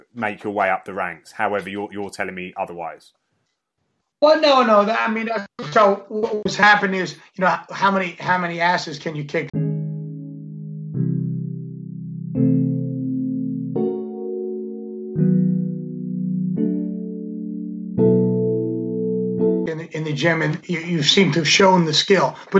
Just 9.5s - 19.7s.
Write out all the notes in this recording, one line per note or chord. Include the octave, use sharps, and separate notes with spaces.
D#3 G#3 C#4
C3 E3 G3
C3 E3 A3 C4
A3 C#4 F#4 A#4
D#3 F#3 B3
F#3 A3 D4
B2 F#3 B3 E4 A4
F#3 B3 E4 A4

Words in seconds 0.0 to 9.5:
make your way up the ranks. However, you're, you're telling me otherwise. Well, no, no. I mean, so what was happening is, you know, how many how many asses can you kick